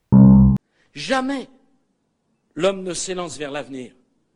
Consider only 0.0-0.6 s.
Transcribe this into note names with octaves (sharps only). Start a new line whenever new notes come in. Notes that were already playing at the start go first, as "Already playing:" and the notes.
C2